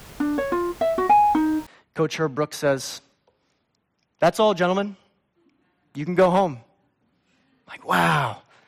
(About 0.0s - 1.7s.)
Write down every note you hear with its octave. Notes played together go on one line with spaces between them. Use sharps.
D4
C#5
F4
E5
F#4
G#5
D#4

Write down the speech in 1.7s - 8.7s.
Coach Herb Brooks says, that's all, gentlemen. You can go home. Like, wow.